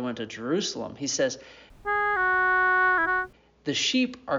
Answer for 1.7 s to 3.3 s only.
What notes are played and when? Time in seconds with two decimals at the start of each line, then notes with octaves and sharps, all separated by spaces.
1.86 G#4
2.16 F#4
2.98 E4
3.07 F#4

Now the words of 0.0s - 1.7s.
went to Jerusalem, he says,